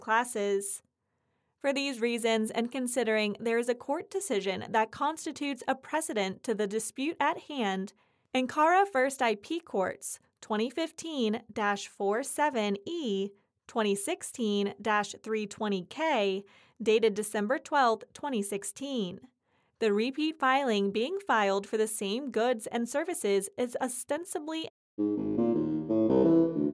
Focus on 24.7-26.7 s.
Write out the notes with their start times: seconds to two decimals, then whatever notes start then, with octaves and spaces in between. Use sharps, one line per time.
24.98 G#2
25.17 G#1
25.37 A#2
25.54 D#2
25.89 A2
26.09 C2
26.24 E3
26.55 D2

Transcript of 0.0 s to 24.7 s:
classes. For these reasons, and considering there is a court decision that constitutes a precedent to the dispute at hand, Ankara First IP Courts 2015 47E 2016 320K, dated December 12, 2016 the repeat filing being filed for the same goods and services is ostensibly